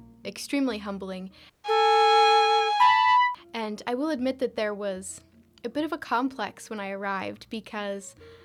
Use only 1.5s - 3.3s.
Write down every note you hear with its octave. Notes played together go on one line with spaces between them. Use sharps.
A4 G#5
A5 B5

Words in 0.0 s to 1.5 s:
extremely humbling,